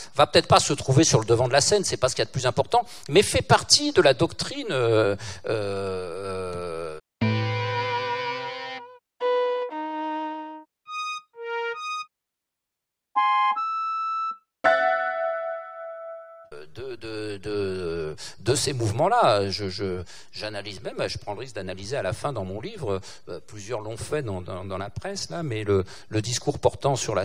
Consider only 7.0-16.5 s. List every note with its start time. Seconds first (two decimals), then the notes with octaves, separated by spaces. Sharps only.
7.22 A2 C4 G4 B4
9.21 B4
9.72 D#4
10.87 D#6
11.36 A#4
11.74 D#6
13.17 G#5 C6
13.57 E6
14.64 E5 F#5 F#6 A6